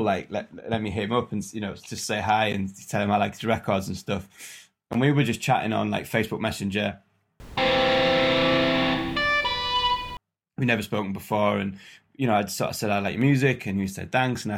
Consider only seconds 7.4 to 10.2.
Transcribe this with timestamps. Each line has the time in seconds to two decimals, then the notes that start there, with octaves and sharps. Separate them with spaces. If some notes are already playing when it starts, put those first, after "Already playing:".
7.58 E3 C4
9.17 D5
9.45 B4